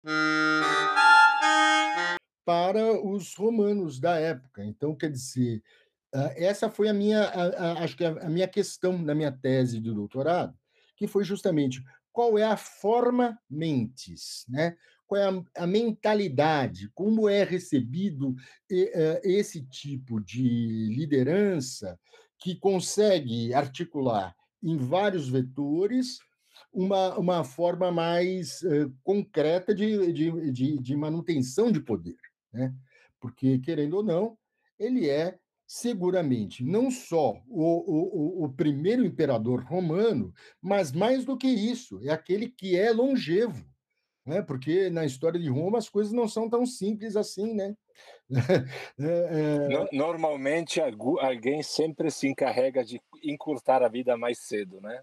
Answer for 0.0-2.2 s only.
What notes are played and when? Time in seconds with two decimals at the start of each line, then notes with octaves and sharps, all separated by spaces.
0.06 D#3
0.60 D3 G4 D#6
0.96 G#5 A5 F6
1.41 D#4 G#5
1.96 F3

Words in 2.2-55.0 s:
para os romanos da época. Então, quer dizer, essa foi a minha, acho que a minha questão na minha tese de doutorado, que foi justamente qual é a forma mentes, né? Qual é a, a mentalidade, como é recebido esse tipo de liderança que consegue articular em vários vetores uma, uma forma mais uh, concreta de, de, de, de manutenção de poder né? Porque, querendo ou não, ele é seguramente não só o, o, o primeiro imperador romano, mas mais do que isso, é aquele que é longevo. Né? Porque na história de Roma as coisas não são tão simples assim, né? é, é... Normalmente alguém sempre se encarrega de encurtar a vida mais cedo, né?